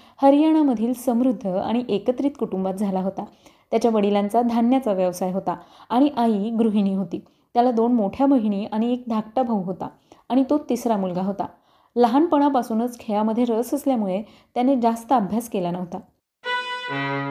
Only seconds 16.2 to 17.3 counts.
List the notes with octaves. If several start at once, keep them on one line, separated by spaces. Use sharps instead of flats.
B4
C#3